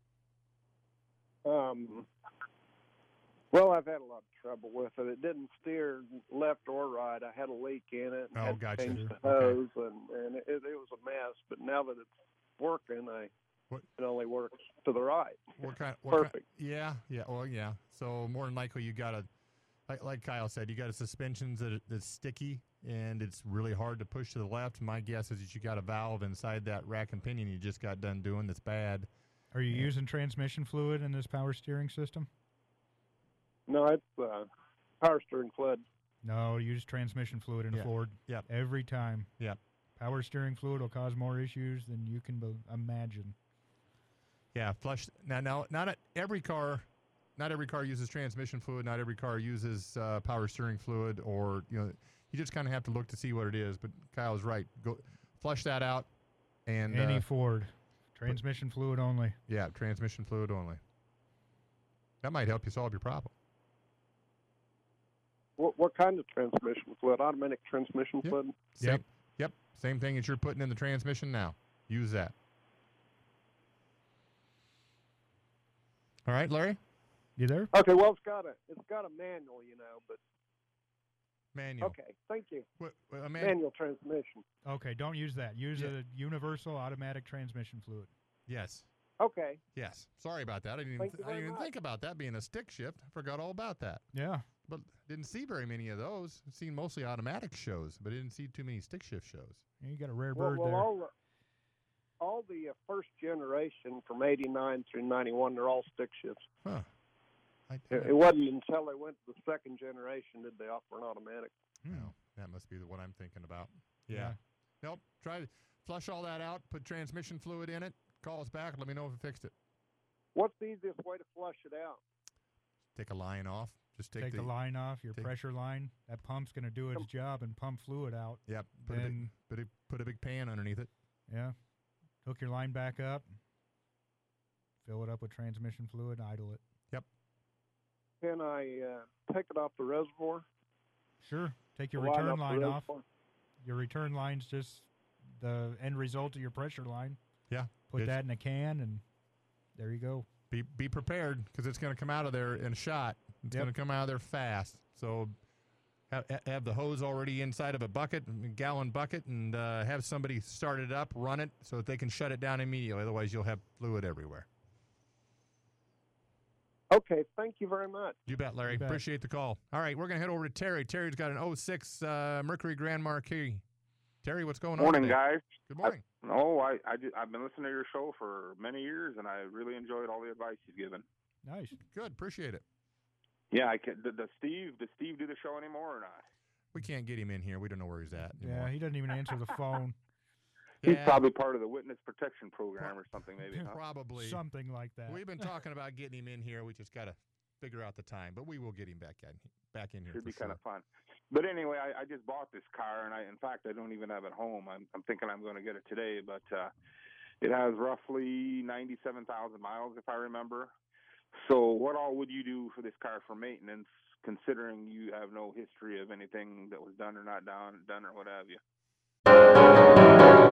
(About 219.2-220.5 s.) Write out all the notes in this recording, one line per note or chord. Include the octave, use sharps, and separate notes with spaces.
G#3 C4 D4 F4
D3 G#3 B3 C#4
C#3 D#4
E3 G3 G#3 C#5
B2 D3 B3 C#4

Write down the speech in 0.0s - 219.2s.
Um, Well, I've had a lot of trouble with it. It didn't steer left or right. I had a leak in it. Oh, had to gotcha. Change the Okay. hose, and and it, it was a mess. But now that it's working, I What- it only works to the right. What kind? What Perfect. Kind, yeah, yeah. Well, yeah. So more than likely, you got a, like, like Kyle said, you got a suspension that that's sticky and it's really hard to push to the left. My guess is that you got a valve inside that rack and pinion you just got done doing that's bad. Are you using transmission fluid in this power steering system? No, it's uh, power steering fluid. No, use transmission fluid in Yeah. a Ford. Yep. Every time. Yep. Power steering fluid will cause more issues than you can be- imagine. Yeah, flush. Now, now, not every car, not every car uses transmission fluid. Not every car uses uh, power steering fluid, or you know, you just kind of have to look to see what it is. But Kyle's right. Go flush that out, and Any uh, Ford. Transmission fluid only. yeah, transmission fluid only. That might help you solve your problem. What what kind of transmission fluid? Automatic transmission Yep. fluid. Same, yep. Same thing as you're putting in the transmission now. Use that. All right, Larry. You there? Okay, well it's got a it's got a manual, you know, but Manual. okay, thank you. What, what- a man- Manual transmission. Okay, don't use that. Use Yeah. a universal automatic transmission fluid. Yes. Okay. Yes. Sorry about that. I didn't even, th- I didn't even think about that being a stick shift. I forgot all about that. Yeah. But didn't see very many of those. Seen mostly automatic SHOs, but didn't see too many stick shift SHOs. You got a rare Well, bird well there. all the all the uh, first generation from '89 through '91, they're all stick shifts. Huh. I, It, it wasn't until they went to the second generation did they offer an automatic. No, that must be the one I'm thinking about. Yeah. Yeah. Nope. Try to flush all that out. Put transmission fluid in it. Call us back. Let me know if it fixed it. What's the easiest way to flush it out? Take a line off. Just take, Take, the, line off, your take- pressure line. That pump's going to do its job and pump fluid out. Yep. Put a, big, put, a, big pan underneath it. Yeah. Hook your line back up. Fill it up with transmission fluid. Idle it. Yep. Can I uh, take it off the reservoir? Sure. Take your The line return off line off. Your return line's just the end result of your pressure line. Yeah. Put that in a can, and there you go. Be be prepared because it's going to come out of there in a shot. It's Yep. going to come out of there fast. So have, have the hose already inside of a bucket, a gallon bucket, and uh, have somebody start it up, run it, so that they can shut it down immediately. Otherwise, you'll have fluid everywhere. Okay, thank you very much. You bet, Larry. bet. Appreciate the call. All right, we're going to head over to Terry. Terry's got an 06 uh, Mercury Grand Marquis. Terry, what's going Morning, on? Morning, guys. Good morning. No, I, I ju- I've been listening to your show for many years, and I really enjoyed all the advice you've given. Nice. Good. Appreciate it. Yeah, I can. Does Steve? Does Steve do the show anymore or not? We can't get him in here. We don't know where he's at. Yeah, he doesn't even answer the phone. He's Yeah. probably part of the witness protection program or something, maybe. Huh? Probably. Something like that. We've been talking about getting him in here. We just got to figure out the time, but we will get him back in back in here. Should for be sure. kind of fun. But anyway, I, I just bought this car, and I, in fact, I don't even have it home. I'm, I'm thinking I'm going to get it today, but uh, it has roughly 97,000 miles, if I remember. So, what all would you do for this car for maintenance, considering you have no history of anything that was done or not done, done or what have you?